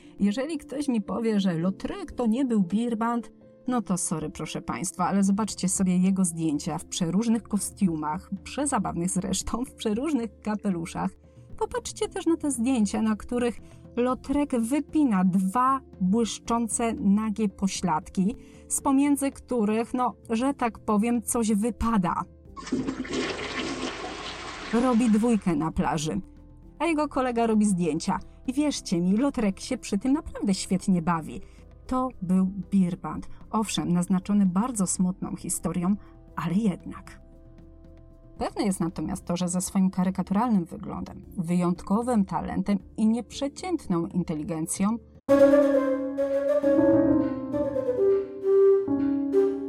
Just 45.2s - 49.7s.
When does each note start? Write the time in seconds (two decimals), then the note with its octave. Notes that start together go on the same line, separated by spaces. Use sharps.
45.28 C#4 D#4 C#5
45.40 C#5
45.51 D5
45.62 C#5
45.74 C5
46.18 C#5
46.33 C#5
46.48 D5
46.63 C#4 D#4 C#5
46.78 D4 E4
46.93 C#4 D#4
47.08 C4 D4
47.53 C4 D4 D5
47.64 C#5
47.75 C5
47.86 B4
47.97 G4
48.43 G4
48.87 C#4 D#4
49.33 G4